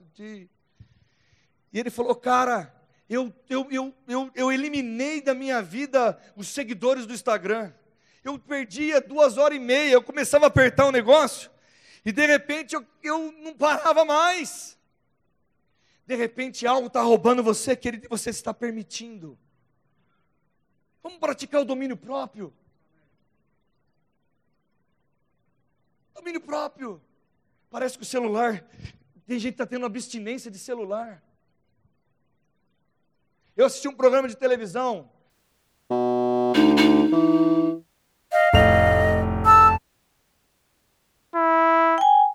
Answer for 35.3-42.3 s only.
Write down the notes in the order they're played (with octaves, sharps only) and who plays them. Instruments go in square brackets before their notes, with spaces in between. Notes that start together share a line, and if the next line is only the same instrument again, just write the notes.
[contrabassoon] B2
[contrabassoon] D2 [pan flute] D#4
[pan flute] D#4
[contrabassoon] E3
[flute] D#5 [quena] F5
[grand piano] F1 A2 F7 [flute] D#5
[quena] A5 [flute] E6
[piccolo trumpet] E4
[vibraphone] G5 G#5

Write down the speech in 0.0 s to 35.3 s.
e ele falou, cara, eu, eu, eu, eu, eu eliminei da minha vida os seguidores do Instagram eu perdia duas horas e meia, eu começava a apertar o um negócio, e de repente eu, eu não parava mais. De repente algo está roubando você, querido, e você está permitindo. Vamos praticar o domínio próprio. Domínio próprio. Parece que o celular, tem gente que está tendo abstinência de celular. Eu assisti um programa de televisão,